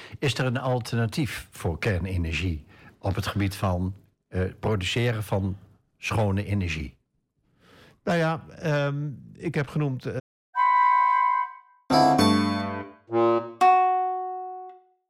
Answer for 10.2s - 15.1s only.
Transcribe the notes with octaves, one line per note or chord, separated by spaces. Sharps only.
F#5 B5 C6 G6
C#2 D3 C4 E4
G2 A3 A5 C#6
A#2
F#4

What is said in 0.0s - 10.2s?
Is er een alternatief voor kernenergie op het gebied van eh, produceren van schone energie? Nou ja, ehm, ik heb genoemd